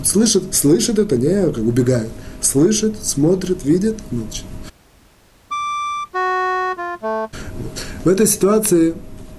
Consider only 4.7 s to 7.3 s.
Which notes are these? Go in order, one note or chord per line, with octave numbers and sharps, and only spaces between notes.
D6
F#4
F4
A3